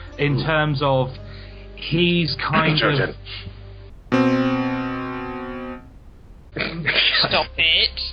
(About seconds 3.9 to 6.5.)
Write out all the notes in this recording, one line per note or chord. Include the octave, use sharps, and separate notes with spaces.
B2 C4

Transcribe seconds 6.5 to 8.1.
Stop it.